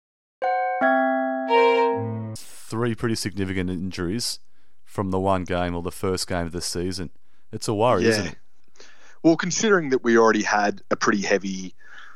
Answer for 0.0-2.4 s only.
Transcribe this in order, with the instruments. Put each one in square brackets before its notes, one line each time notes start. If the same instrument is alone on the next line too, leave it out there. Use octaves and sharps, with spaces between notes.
[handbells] C5 F#5
C4 E5 G#6
[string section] A#4 C5
A2